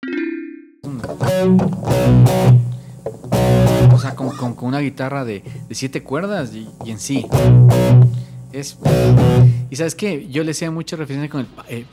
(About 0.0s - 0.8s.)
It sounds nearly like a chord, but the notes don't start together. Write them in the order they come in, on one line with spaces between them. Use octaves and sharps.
C4 F4 D4 E4